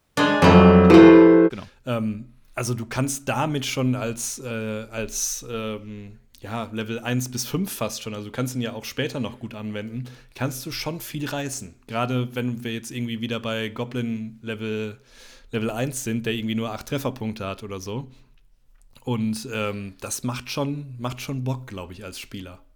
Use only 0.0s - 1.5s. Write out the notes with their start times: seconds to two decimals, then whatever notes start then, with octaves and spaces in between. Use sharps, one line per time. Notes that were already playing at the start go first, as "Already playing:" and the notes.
0.17 G#3 D4
0.42 F2 F#3 G3 A3
0.90 F3 A3 E4 G4 B4 C5